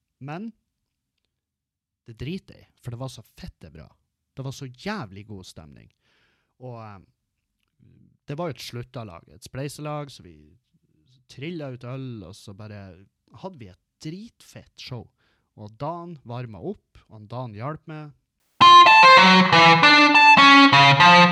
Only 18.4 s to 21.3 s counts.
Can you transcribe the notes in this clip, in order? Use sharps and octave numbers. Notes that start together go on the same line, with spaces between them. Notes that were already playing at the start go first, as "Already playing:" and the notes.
F4
A5
C5
F#3
E3
D4
A5
C#4
C#3
F3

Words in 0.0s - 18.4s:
Men det driter jeg i, for det var så fette bra. Det var så jævlig god stemning. Og det var jo et sluttalag, et spleiselag, så vi trilla ut øl, og så bare hadde vi et dritfett show. Og Dan varma opp, og Dan hjalp meg